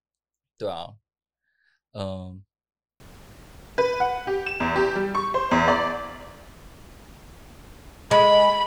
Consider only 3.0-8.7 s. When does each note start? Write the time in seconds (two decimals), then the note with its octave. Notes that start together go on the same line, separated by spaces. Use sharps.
3.78 B4
4.00 F#5
4.27 G4
4.46 E7
4.60 E2
4.76 G4
4.95 G3
5.15 C#6
5.34 C5
5.51 E2
5.68 D5
8.11 G#3 B5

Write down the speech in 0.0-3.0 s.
对啊，嗯，